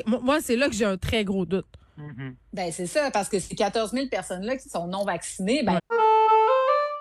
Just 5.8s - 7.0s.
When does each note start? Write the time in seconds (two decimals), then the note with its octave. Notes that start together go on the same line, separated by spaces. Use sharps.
5.91 A#4
5.98 A4
6.28 A4
6.48 C5
6.68 D5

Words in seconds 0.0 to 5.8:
Moi, c'est là que j'ai un très gros doute. Mm-hmm. Ben c'est ça parce que ces 14 000 personnes là qui sont non vaccinées, ben